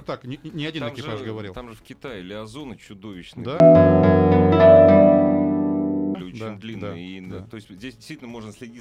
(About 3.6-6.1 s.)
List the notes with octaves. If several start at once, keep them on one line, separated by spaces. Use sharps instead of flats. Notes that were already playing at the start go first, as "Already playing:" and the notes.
Already playing: E3 B3 D4 F#4
F#2
F#2
B3
E4
B3 D4
G3